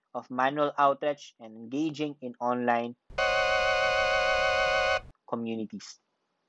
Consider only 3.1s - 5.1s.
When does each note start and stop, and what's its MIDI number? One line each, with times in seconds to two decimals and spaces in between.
3.18 4.97 72
3.18 4.97 73
3.18 4.97 75
3.18 4.97 78